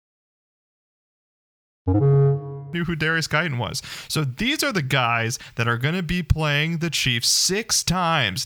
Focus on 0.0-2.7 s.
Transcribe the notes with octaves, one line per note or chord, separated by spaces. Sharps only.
F#2
G#2
C#3